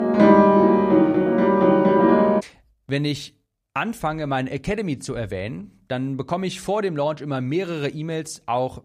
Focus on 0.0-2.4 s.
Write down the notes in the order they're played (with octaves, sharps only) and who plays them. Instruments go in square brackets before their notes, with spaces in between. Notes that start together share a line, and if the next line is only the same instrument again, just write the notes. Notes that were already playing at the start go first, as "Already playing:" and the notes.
Already playing: [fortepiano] F#3 A#3 [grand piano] G#3
[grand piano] G#3
[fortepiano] D#3 [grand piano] G3
[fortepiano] F#3 A#3
[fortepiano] D#3 [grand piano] F#3
[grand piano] F#3
[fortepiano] F#3 A#3
[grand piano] G3
[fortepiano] D#3 [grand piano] F#3
[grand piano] G3
[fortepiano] F#3 A#3
[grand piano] G#3